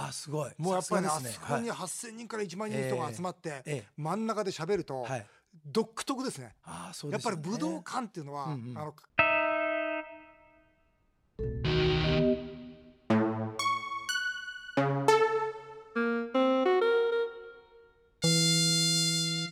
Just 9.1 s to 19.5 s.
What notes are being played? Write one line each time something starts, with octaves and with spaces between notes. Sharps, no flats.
D#4 E5
D1 B1 A4
E2 D#3 F#4
B3 G4 D#5
A2
C#6
F#6
C#3
A4
A#3
C4
F#4
A#4
A#4
E3 F5